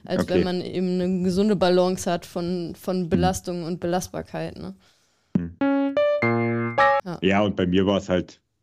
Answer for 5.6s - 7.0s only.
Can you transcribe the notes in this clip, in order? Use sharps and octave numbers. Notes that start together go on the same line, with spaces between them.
C#4
D5
A#2 C7
C#5 G#5 D6 E6 A#6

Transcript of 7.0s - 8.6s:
Ja. ja, und bei mir war es halt